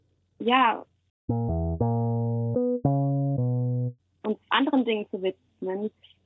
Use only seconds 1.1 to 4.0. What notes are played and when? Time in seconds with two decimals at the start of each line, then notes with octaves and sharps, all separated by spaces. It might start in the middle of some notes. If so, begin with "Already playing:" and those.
1.29 A#2
1.49 E2
1.80 A#2
2.56 B3
2.85 C#3
3.38 B2